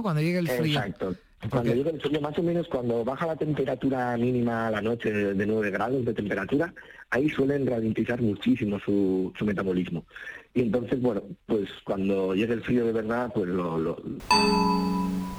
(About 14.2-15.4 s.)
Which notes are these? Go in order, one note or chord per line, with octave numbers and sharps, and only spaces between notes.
F#2 G#3 A5 B5